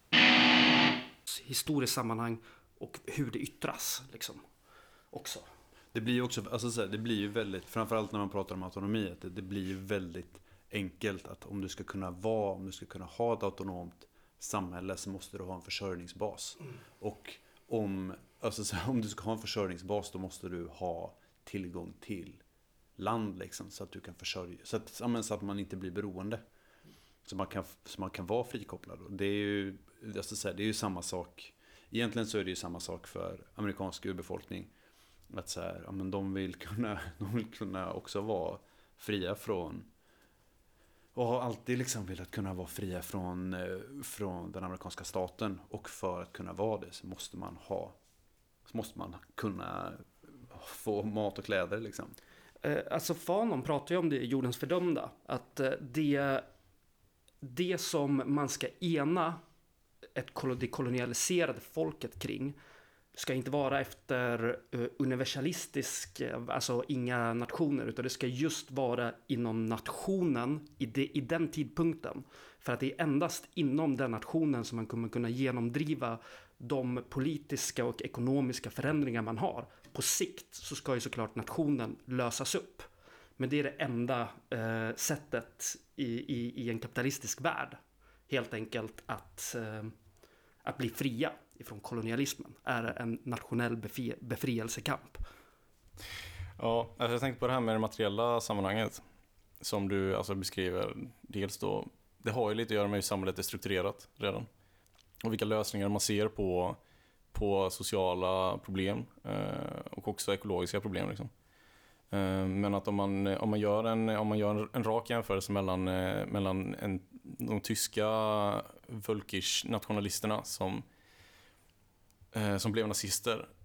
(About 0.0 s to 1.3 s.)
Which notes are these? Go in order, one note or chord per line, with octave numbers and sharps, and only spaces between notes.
D#2 B2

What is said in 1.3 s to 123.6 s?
historiskt sammanhang och hur det yttras. Liksom, också. Det blir ju också, alltså så här, det blir ju väldigt, framförallt när man pratar om autonomi, att det, det blir ju väldigt enkelt att om du ska kunna vara, om du ska kunna ha ett autonomt samhälle så måste du ha en försörjningsbas. Och om, alltså så här, om du ska ha en försörjningsbas då måste du ha tillgång till land liksom så att du kan försörja, så att, så att man inte blir beroende. Så man kan, så man kan vara frikopplad. Och det är ju, jag ska säga, det är ju samma sak. Egentligen så är det ju samma sak för amerikansk urbefolkning. Att så här, ja, men de, vill kunna, de vill kunna också vara fria från och har alltid liksom velat kunna vara fria från, eh, från den amerikanska staten. Och för att kunna vara det så måste man ha så måste man kunna få mat och kläder liksom. Eh, alltså Fanon pratar ju om det i Jordens fördömda. Att eh, det, det som man ska ena ett, det kolonialiserade folket kring ska inte vara efter eh, universalistisk, eh, alltså inga nationer, utan det ska just vara inom nationen i, det, i den tidpunkten. För att det är endast inom den nationen som man kommer kunna genomdriva de politiska och ekonomiska förändringar man har. På sikt så ska ju såklart nationen lösas upp. Men det är det enda eh, sättet i, i, i en kapitalistisk värld. Helt enkelt att, eh, att bli fria ifrån kolonialismen är en nationell befri, befrielsekamp. Ja, alltså jag tänkte på det här med det materiella sammanhanget som du alltså beskriver. Dels då, det har ju lite att göra med hur samhället är strukturerat redan. Och vilka lösningar man ser på, på sociala problem eh, och också ekologiska problem. Liksom. Eh, men att om man, om man gör en, om man gör en, en rak jämförelse mellan, eh, mellan en, de tyska Völkisch-nationalisterna som, eh, som blev nazister